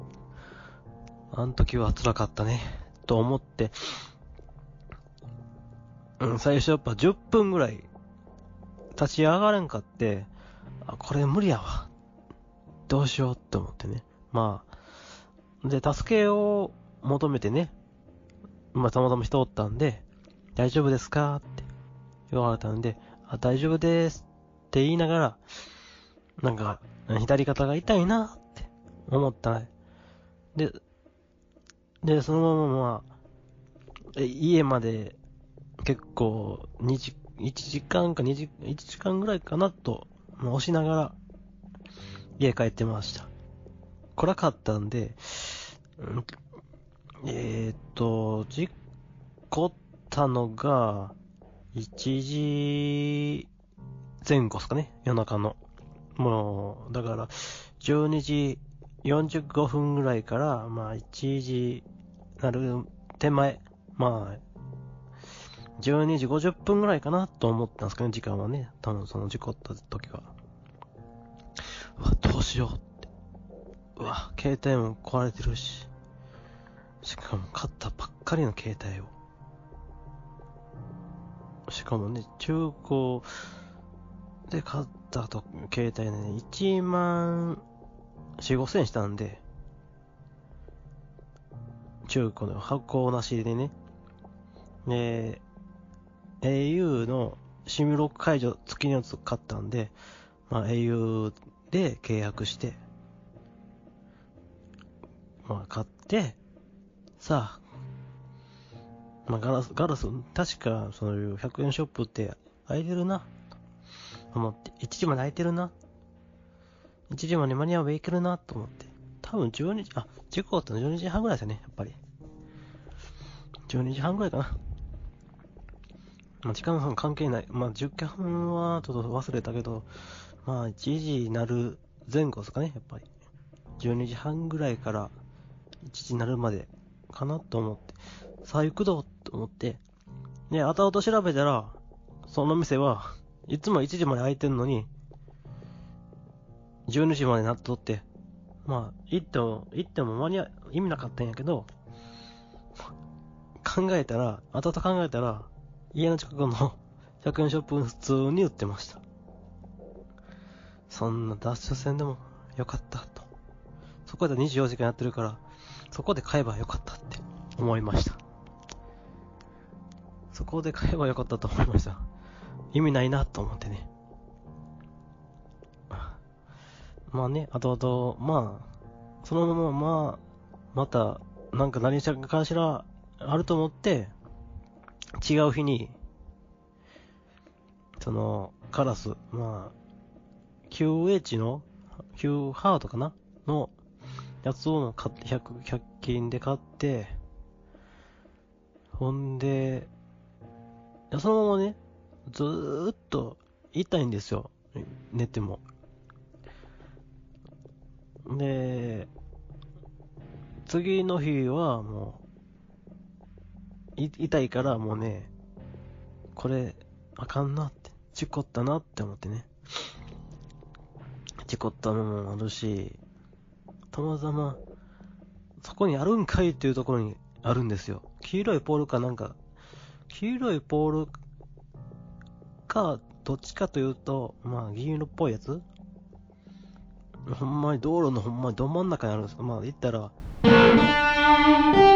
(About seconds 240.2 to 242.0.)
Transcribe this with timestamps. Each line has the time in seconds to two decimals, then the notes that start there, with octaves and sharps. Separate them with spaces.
240.44 A#3 D4
240.77 D4
241.73 G4